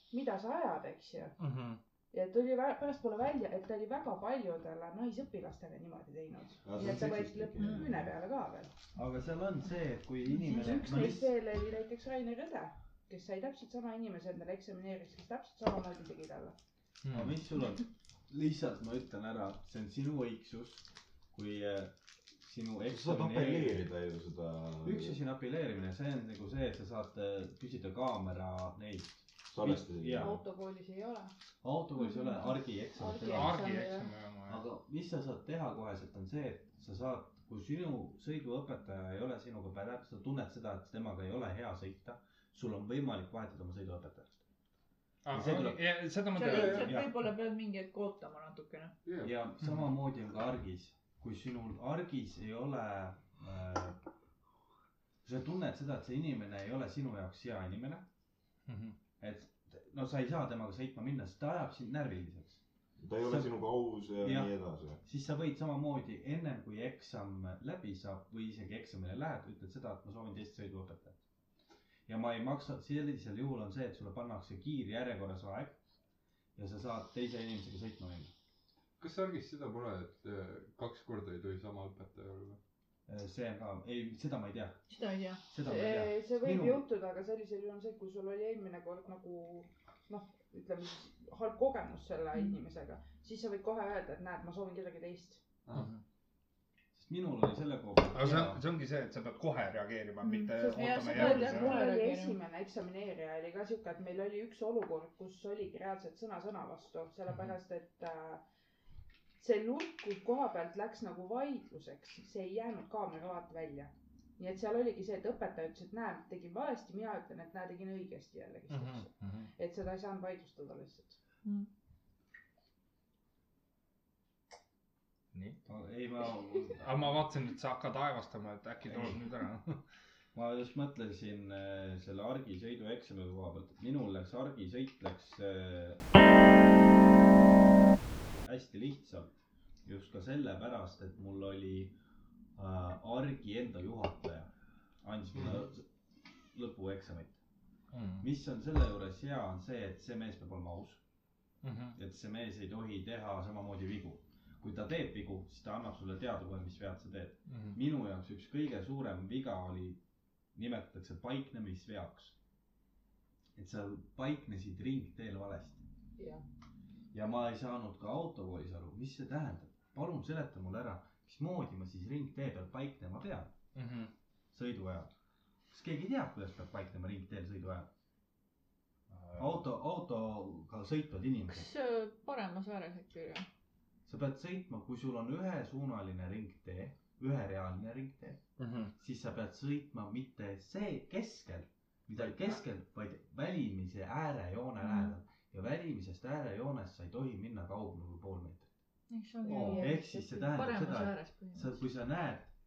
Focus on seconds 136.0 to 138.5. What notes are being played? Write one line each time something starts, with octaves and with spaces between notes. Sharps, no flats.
G3 A3 C4 D#4